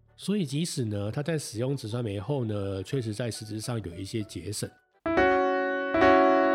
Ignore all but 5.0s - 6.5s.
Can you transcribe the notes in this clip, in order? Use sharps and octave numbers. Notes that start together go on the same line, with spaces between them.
E4
C#4 F#4
E4
C#4 F#4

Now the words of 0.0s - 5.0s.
所以即使呢，它在使用紫酸酶后呢，确实在实质上有一些节省。